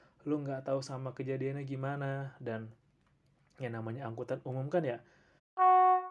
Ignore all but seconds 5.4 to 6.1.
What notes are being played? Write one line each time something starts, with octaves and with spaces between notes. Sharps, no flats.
F#4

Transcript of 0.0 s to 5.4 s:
lu nggak tahu sama kejadiannya gimana. Dan ya namanya angkutan umum kan ya